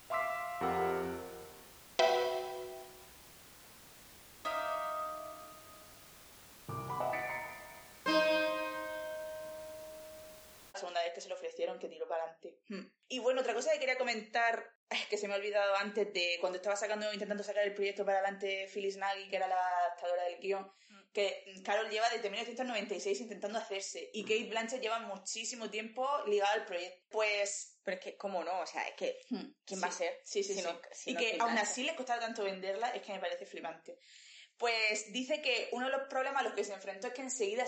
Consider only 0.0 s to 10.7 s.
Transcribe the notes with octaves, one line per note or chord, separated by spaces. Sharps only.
E5 F5 C6 D6 E6 B6
F2 G4 A#4 F#5 E6
F#4 B4 E5 G5 B5
D#4 E5 F5 D6
C2 D6
F#5 B5 D6
D#5 E5 F#5
D#6 A6 B6 C#7 D7
A#5 C7 C#7
D#4 C5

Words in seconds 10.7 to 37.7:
segunda vez que se lo ofrecieron, que tiró para adelante. Hmm. Y bueno, otra cosa que quería comentar, ay, que se me ha olvidado antes de cuando estaba sacando, intentando sacar el proyecto para adelante Phyllis Nagy, que era la adaptadora del guion, que Carol lleva desde 1996 intentando hacerse y Kate Blanchett lleva muchísimo tiempo ligada al proyecto. Pues Pero es que, ¿cómo no? O sea, es que, Hmm, ¿quién sí. va a ser? Sí, sí, Si sí. no- si y no que aún así les costaba tanto venderla, es que me parece flipante. Pues dice que uno de los problemas a los que se enfrentó es que enseguida